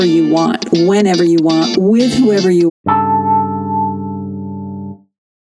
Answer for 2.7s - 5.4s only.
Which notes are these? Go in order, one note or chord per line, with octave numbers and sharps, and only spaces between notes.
G2 C#3 A4 A5